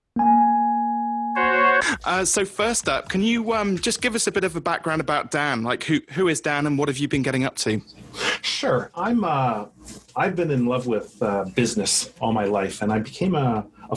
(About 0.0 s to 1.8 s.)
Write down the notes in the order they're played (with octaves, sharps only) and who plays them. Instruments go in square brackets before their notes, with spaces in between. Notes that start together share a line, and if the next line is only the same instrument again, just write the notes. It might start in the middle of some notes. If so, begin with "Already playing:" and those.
[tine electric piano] A#3 G#5
[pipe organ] F#4 C5 C#5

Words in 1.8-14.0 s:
Uh, so, first up, can you um, just give us a bit of a background about Dan? Like, who who is Dan, and what have you been getting up to? Sure. I'm. Uh, I've been in love with uh, business all my life, and I became a, a